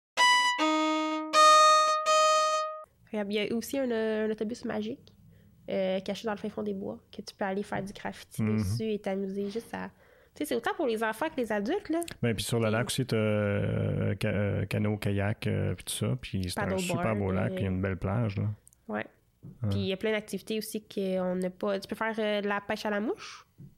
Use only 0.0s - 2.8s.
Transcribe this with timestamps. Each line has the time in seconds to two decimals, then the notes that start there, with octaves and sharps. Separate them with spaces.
0.17 B5
0.58 D#4
1.33 D#5
2.06 D#5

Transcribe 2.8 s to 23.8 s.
regarde, Il y a aussi un, un autobus magique euh, caché dans le fin fond des bois que tu peux aller faire du graffiti Mhm. dessus et t'amuser juste à. Tu sais, c'est autant pour les enfants que les adultes, là. Ben, puis sur le lac aussi, t'as euh, ca- euh, canot, kayak, puis tout ça. Puis c'est un super beau lac, puis il y a une belle plage, là. Ouais. Puis il y a plein d'activités aussi qu'on n'a pas. Tu peux faire de la pêche à la mouche.